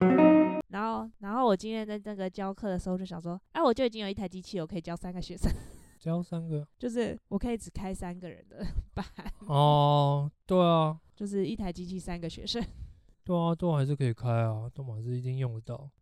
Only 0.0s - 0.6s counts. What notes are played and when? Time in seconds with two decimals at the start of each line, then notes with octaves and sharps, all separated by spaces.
0.01 F#3
0.10 C4
0.18 D#4